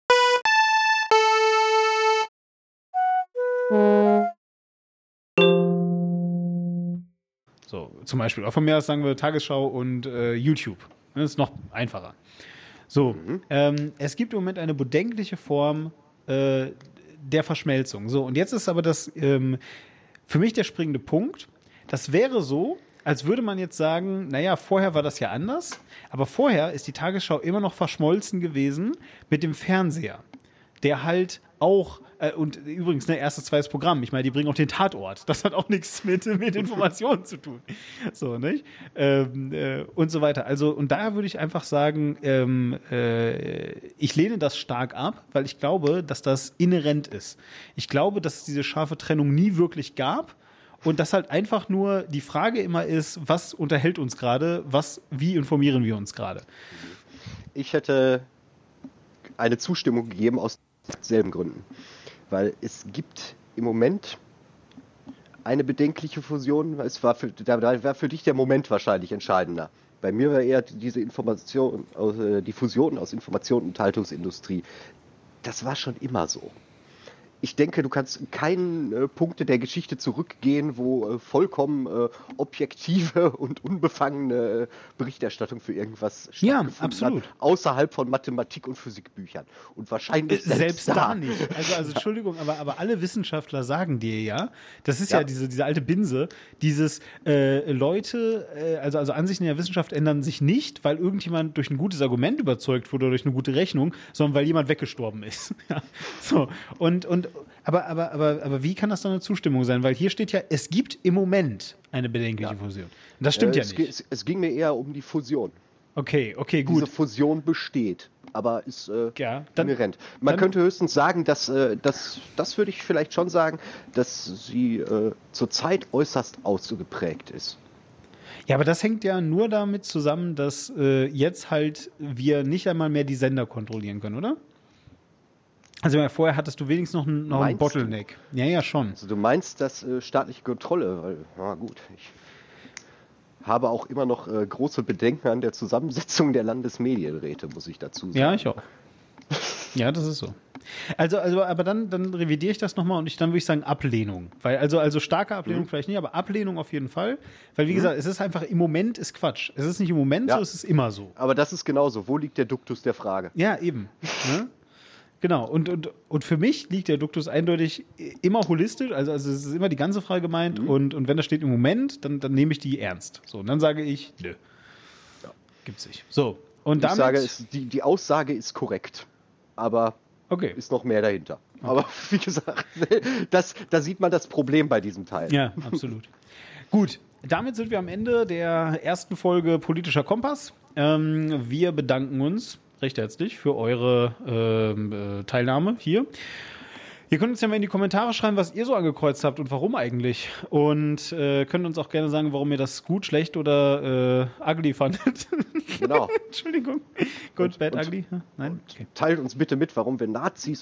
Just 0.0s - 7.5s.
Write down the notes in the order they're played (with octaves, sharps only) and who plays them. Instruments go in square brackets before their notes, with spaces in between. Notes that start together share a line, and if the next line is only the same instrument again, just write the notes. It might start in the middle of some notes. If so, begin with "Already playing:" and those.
[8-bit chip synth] B4
A5
A4
[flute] F#5
B4
[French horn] G#3
[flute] F5
[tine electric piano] F3 [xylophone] G4 C5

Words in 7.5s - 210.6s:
So, zum Beispiel. Auch von mir aus sagen wir Tagesschau und äh, YouTube. Das ist noch einfacher. So, ähm, es gibt im Moment eine bedenkliche Form äh, der Verschmelzung. So, und jetzt ist aber das ähm, für mich der springende Punkt. Das wäre so, als würde man jetzt sagen, naja, vorher war das ja anders, aber vorher ist die Tagesschau immer noch verschmolzen gewesen mit dem Fernseher, der halt auch, äh, und übrigens, ne, erstes, zweites Programm, ich meine, die bringen auch den Tatort. Das hat auch nichts mit, mit Informationen zu tun. So, nicht? Ähm, äh, und so weiter. Also, und daher würde ich einfach sagen, ähm, äh, ich lehne das stark ab, weil ich glaube, dass das inhärent ist. Ich glaube, dass es diese scharfe Trennung nie wirklich gab. Und dass halt einfach nur die Frage immer ist, was unterhält uns gerade, was, wie informieren wir uns gerade? Ich hätte eine Zustimmung gegeben aus selben Gründen. Weil es gibt im Moment eine bedenkliche Fusion. Es war für, da war für dich der Moment wahrscheinlich entscheidender. Bei mir war eher diese Information, äh, die Fusion aus Information und Haltungsindustrie. Das war schon immer so ich denke, du kannst keinen äh, Punkte der Geschichte zurückgehen, wo äh, vollkommen äh, objektive und unbefangene äh, Berichterstattung für irgendwas ja, absolut. hat, außerhalb von Mathematik und Physikbüchern. Und wahrscheinlich selbst, selbst da. da. nicht. Also, also Entschuldigung, aber, aber alle Wissenschaftler sagen dir ja, das ist ja, ja diese, diese alte Binse, dieses äh, Leute, äh, also, also Ansichten in der Wissenschaft ändern sich nicht, weil irgendjemand durch ein gutes Argument überzeugt wurde oder durch eine gute Rechnung, sondern weil jemand weggestorben ist. ja. So. Und, und aber, aber, aber, aber wie kann das dann eine Zustimmung sein? Weil hier steht ja, es gibt im Moment eine bedenkliche ja. Fusion. Und das stimmt äh, ja nicht. Es, es, ging mir eher um die Fusion. Okay, okay, gut. Diese Fusion besteht, aber ist äh, ja, dann, inhärent. Man dann, könnte höchstens sagen, dass äh, das, das würde ich vielleicht schon sagen, dass sie äh, zurzeit äußerst ausgeprägt ist. Ja, aber das hängt ja nur damit zusammen, dass äh, jetzt halt wir nicht einmal mehr die Sender kontrollieren können, oder? Also vorher hattest du wenigstens noch, einen, noch einen Bottleneck. Du? Ja, ja, schon. Also du meinst das äh, staatliche Kontrolle, weil, na gut, ich habe auch immer noch äh, große Bedenken an der Zusammensetzung der Landesmedienräte, muss ich dazu sagen. Ja, ich auch. ja, das ist so. Also, also, aber dann, dann revidiere ich das nochmal und ich dann würde ich sagen Ablehnung. Weil, also, also starke Ablehnung mhm. vielleicht nicht, aber Ablehnung auf jeden Fall. Weil, wie mhm. gesagt, es ist einfach im Moment ist Quatsch. Es ist nicht im Moment ja. so, es ist immer so. Aber das ist genauso. Wo liegt der Duktus der Frage? Ja, eben. ne? Genau, und, und, und für mich liegt der Duktus eindeutig immer holistisch, also, also es ist immer die ganze Frage gemeint mhm. und, und wenn da steht im Moment, dann, dann nehme ich die ernst. So, und dann sage ich, nö. Ja. Gibt's nicht. So, und damit. Ich sage, es, die, die Aussage ist korrekt, aber okay. ist noch mehr dahinter. Okay. Aber wie gesagt, das, da sieht man das Problem bei diesem Teil. Ja, absolut. Gut, damit sind wir am Ende der ersten Folge Politischer Kompass. Ähm, wir bedanken uns recht herzlich für eure ähm, äh, Teilnahme hier. Ihr könnt uns ja mal in die Kommentare schreiben, was ihr so angekreuzt habt und warum eigentlich. Und äh, könnt uns auch gerne sagen, warum ihr das gut, schlecht oder äh, ugly fandet. Genau. Entschuldigung. Good, bad, und, ugly? Nein? Okay. Teilt uns bitte mit, warum wir Nazis